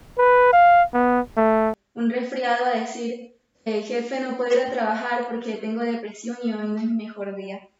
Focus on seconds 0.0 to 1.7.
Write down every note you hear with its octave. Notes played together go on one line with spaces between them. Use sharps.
B4
F5
B3
A3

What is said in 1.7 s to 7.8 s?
un resfriado a decir, el jefe no puede ir a trabajar porque tengo depresión y hoy no es mi mejor día.